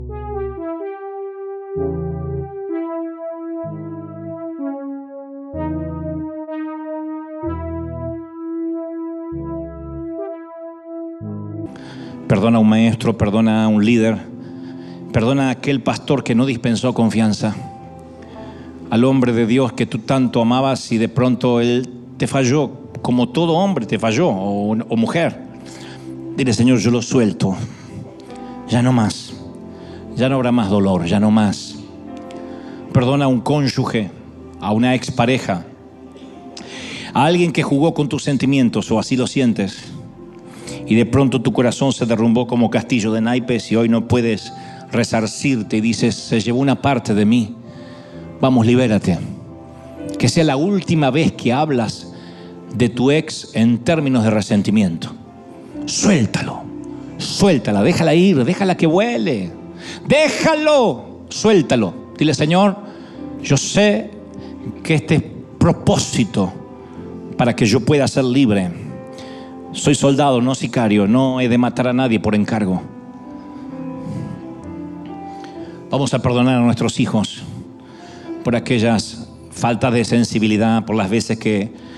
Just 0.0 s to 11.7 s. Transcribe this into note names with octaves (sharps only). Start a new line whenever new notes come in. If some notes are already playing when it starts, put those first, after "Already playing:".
Already playing: C#2 B2
G#4
G4
E4
G4
E2 C#3 E3
E4
G#2 D#3
C#4
E2 C#3 E3 D#4
D#4
E2 B2 E4
C#2 C#3 E3
G4
E4
G#2 D#3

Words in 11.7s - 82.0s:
Perdona a un maestro, perdona a un líder, perdona a aquel pastor que no dispensó confianza al hombre de Dios que tú tanto amabas y de pronto él te falló, como todo hombre te falló, o, o mujer. Dile, Señor, yo lo suelto. Ya no más. Ya no habrá más dolor, ya no más. Perdona a un cónyuge, a una expareja, a alguien que jugó con tus sentimientos o así lo sientes. Y de pronto tu corazón se derrumbó como castillo de naipes y hoy no puedes resarcirte y dices, se llevó una parte de mí. Vamos, libérate. Que sea la última vez que hablas de tu ex en términos de resentimiento. Suéltalo, suéltala, déjala ir, déjala que vuele. Déjalo, suéltalo. Dile, Señor, yo sé que este es propósito para que yo pueda ser libre. Soy soldado, no sicario, no he de matar a nadie por encargo. Vamos a perdonar a nuestros hijos por aquellas faltas de sensibilidad, por las veces que